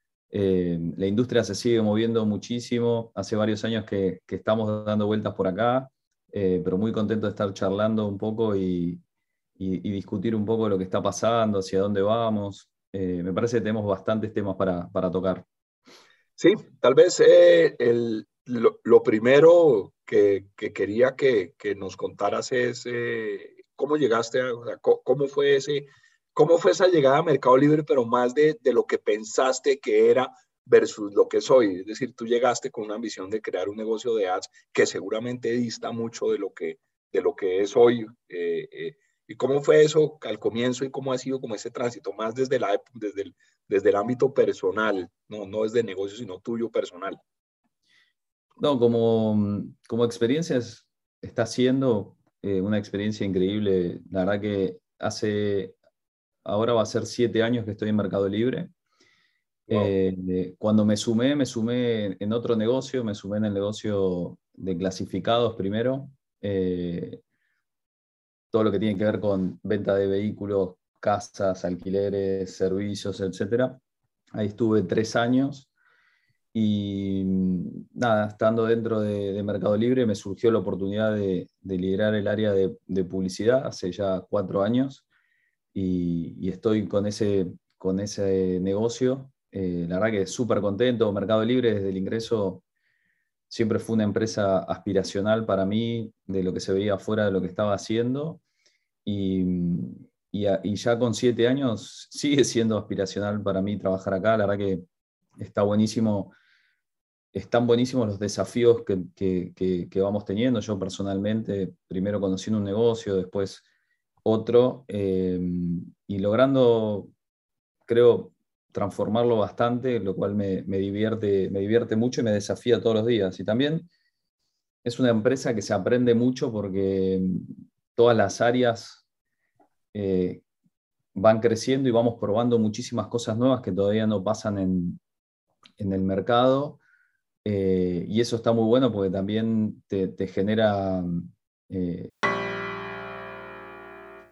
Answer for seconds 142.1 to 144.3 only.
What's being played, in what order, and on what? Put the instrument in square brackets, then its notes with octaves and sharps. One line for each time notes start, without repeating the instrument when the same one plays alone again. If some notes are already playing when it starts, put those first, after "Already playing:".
[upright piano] A#1 G3 C#6 B6